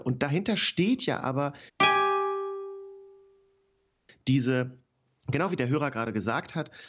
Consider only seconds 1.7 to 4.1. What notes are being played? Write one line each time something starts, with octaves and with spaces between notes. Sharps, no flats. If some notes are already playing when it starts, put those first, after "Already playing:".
G4 G#5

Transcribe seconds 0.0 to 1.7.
Und dahinter steht ja aber